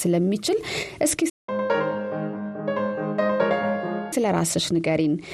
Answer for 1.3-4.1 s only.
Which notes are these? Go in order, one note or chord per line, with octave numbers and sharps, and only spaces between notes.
G#2 C5
C5
D#3 G#3 A#4 C#5
C5
G#2
D#3 G#3
G#2
D#3 G#3
C#5
G#2 C5
D#3 G#3
G#2 C5 D#5
C5
F3 G#3 A#4 C#5
C#5 F5
G#2
F3 G#3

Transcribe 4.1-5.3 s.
ስለ ራስሽ ንገሪን።